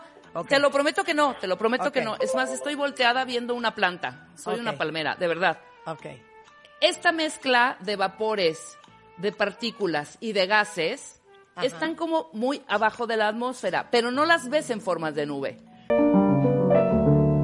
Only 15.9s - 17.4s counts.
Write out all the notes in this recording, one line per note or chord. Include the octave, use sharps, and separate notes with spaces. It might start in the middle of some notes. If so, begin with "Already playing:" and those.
Already playing: A#3 D5
D4
G3
C#3
B3
F#3
D5
A#3 E5
D2
D3